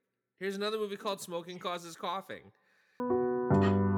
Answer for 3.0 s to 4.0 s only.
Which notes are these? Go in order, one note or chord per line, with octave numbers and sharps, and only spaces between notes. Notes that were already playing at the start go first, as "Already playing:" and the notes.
Already playing: B3
F#4
G2